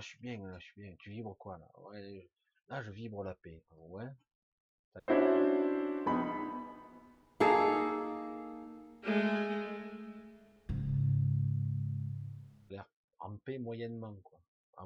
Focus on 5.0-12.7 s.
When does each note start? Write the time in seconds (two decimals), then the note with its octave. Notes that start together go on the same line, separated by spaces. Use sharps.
5.08 C#4 D4 E4 F#4 C5
6.06 A#1 B3 D#4 B5
7.40 A#3 D#4 G#4 A4
9.02 G#3 A3
10.69 G#2 C#3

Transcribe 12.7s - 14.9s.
l'air en paix moyennement, quoi. Ah